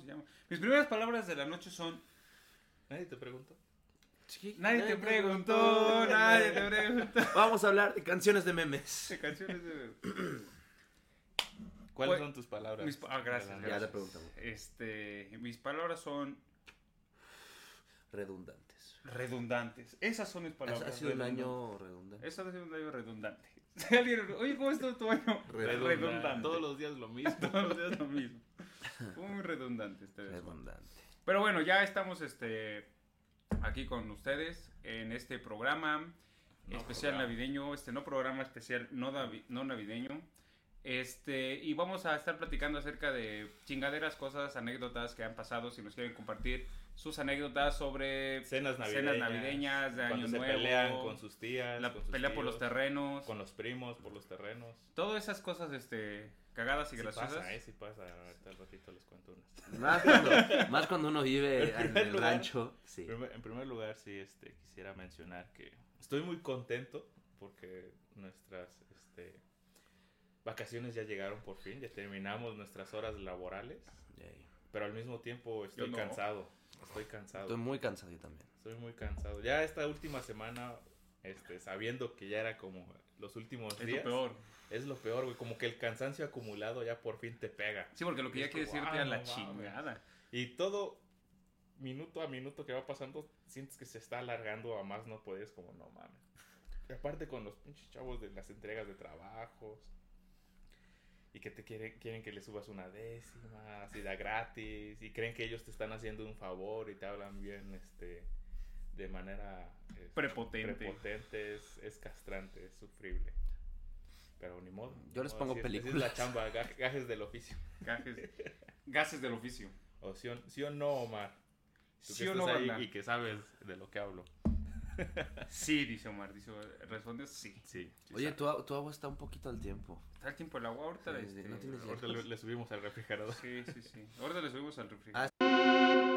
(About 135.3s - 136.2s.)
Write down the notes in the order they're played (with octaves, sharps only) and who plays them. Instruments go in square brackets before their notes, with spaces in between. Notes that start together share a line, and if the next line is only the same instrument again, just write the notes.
[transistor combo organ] C4 F#4